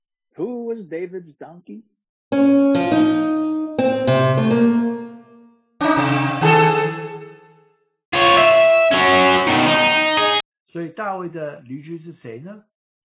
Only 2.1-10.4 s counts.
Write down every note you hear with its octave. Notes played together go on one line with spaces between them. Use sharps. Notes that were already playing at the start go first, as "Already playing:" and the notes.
C#4
F3
D#4
C4
C3
A3
A#3
C#4 D#4
C3
D#3 G#4 A4
F4 C#5
E5
F#3 C#4
B2 D#3
D#4
G#4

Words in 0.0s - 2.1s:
Who was David's donkey?